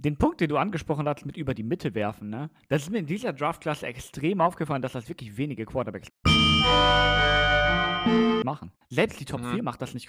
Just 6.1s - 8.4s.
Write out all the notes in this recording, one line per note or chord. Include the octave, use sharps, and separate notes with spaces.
E2 D#3 A3 D#6 D7 G7
G#1 D4 B4 F#5
D3 D5
F3
F3 A#3 A4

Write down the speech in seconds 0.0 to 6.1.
Den Punkt, den du angesprochen hast, mit über die Mitte werfen, ne? Das ist mir in dieser Draftklasse extrem aufgefallen, dass das wirklich wenige Quarterbacks